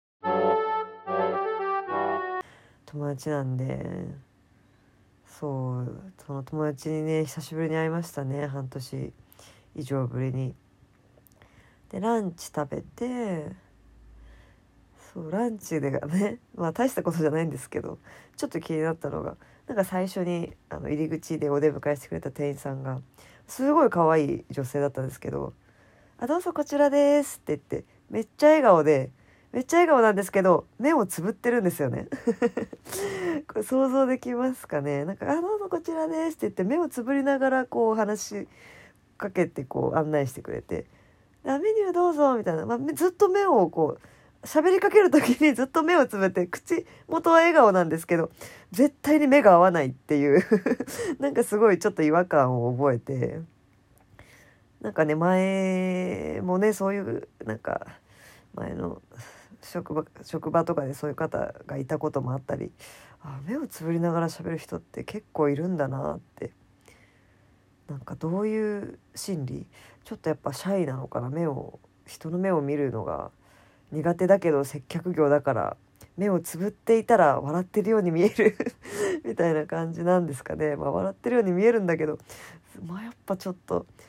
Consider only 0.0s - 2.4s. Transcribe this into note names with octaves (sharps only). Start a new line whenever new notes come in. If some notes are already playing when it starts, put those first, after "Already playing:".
G2 F#3 A4
G2 F#3 G4
A4
G4
A4
G4
G2 E3 G3 F#4